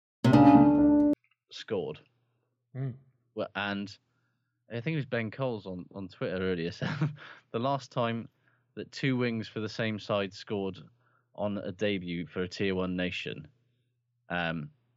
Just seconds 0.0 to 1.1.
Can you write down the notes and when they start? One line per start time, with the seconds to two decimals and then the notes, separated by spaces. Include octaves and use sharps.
0.24 C3
0.32 C#3 D4
0.55 A3
0.78 D4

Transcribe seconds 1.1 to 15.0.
scored. Mm. Well, and I think it was Ben Coles on, on Twitter earlier said the last time that two wings for the same side scored on a debut for a tier one nation, um,